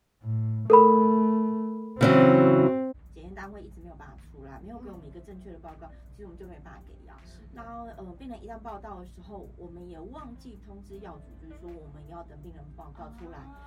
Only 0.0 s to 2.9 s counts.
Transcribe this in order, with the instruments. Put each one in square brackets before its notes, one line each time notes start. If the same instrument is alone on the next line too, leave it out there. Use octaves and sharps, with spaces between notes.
[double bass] A2
[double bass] A3 [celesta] A4 A#4 B5
[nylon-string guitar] C#3 E3 F#3 [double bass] C4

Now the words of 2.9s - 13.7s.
检验单位一直没有办法出来，没有给我们一个正确的报告，其实我们就没办法给药。然后，呃，病人一旦报到的时候，我们也忘记通知药主，就是说我们要等病人报告出来。